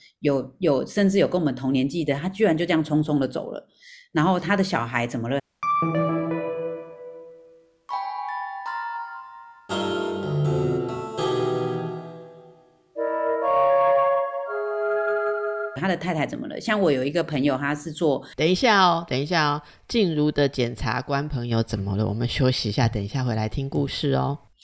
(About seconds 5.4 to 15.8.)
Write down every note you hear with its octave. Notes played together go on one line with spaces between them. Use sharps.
D6
E3
D5
E4
B4
G5 G#5 B5 C#6
A6
A#5 C6 F6 A6
G2 A3 D#4 F4 A#4 C6
D2
F2 B2
A3
B2 D#3 E3 B3 G4 G#4
E4 A#4 D5 D#5
C#5 F5 A#5 C#6
G#4 E5 F6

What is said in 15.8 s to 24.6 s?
他的太太怎么了？像我有一个朋友，他是做等一下哦，等一下哦，静茹的检察官朋友怎么了？我们休息一下，等一下回来听故事哦。